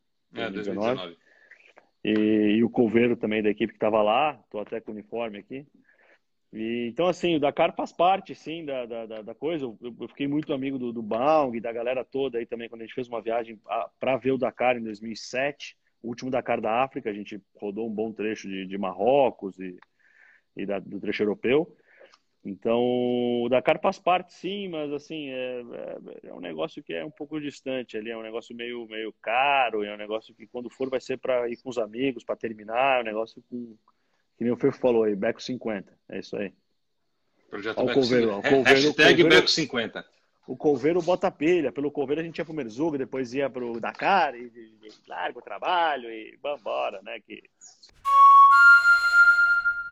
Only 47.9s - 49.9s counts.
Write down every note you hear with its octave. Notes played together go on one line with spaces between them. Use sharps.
C#6
F6